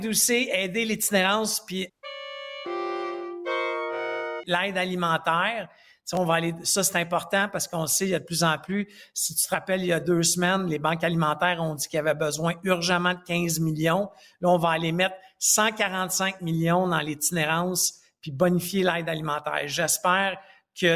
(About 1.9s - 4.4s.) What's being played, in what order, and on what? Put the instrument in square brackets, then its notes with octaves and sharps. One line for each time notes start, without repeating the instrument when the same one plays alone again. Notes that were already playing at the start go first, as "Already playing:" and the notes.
[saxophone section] C#5 D5
[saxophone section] E3 F#3 C5 [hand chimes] F4 [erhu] G4
[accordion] A#4 D#5 [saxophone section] C5 [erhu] C#6
[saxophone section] G#2 C3 [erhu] F#5